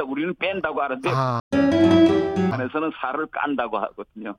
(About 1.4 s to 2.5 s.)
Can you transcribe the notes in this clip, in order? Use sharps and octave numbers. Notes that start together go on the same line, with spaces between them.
E2 C#4
E4
B2 F#3
E4
E2 G4
F#3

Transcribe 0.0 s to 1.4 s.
우리는 뺀다고 하는데 아.